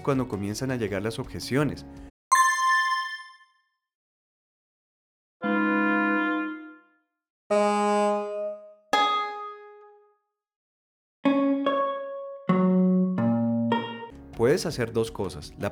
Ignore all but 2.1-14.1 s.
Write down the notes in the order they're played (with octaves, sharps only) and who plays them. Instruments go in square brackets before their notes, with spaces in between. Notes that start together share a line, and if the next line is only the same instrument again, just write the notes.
[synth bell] C6 A6
[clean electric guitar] G#3 C#4 F5 [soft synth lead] D#4 [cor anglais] F4 [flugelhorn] B4
[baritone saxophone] G#3 [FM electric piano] D#5
[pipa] G#4
[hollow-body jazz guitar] C#4
C#5
F#3
A#2
A#4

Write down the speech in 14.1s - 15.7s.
Puedes hacer dos cosas. La